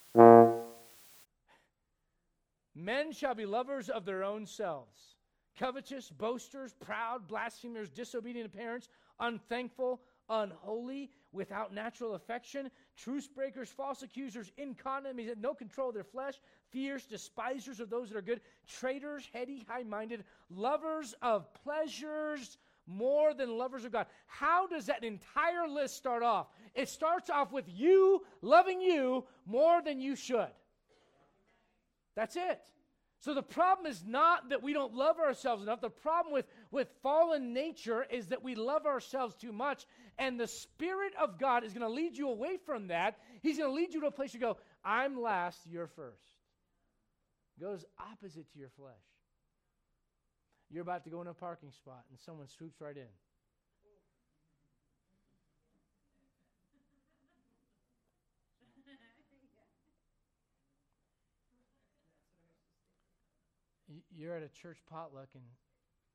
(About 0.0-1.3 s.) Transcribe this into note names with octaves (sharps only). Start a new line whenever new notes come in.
A#2